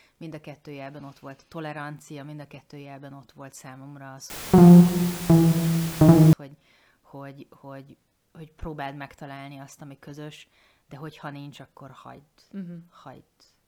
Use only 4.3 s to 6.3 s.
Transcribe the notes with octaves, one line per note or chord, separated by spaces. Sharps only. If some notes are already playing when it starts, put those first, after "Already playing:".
F#3
F3
E3
D#3
E3
D#3